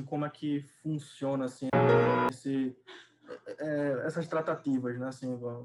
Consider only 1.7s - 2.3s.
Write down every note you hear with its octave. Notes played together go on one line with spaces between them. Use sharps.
B1 B2 F#3 G#4
A#4
B4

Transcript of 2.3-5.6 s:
esse é, essas tratativas, né? Assim,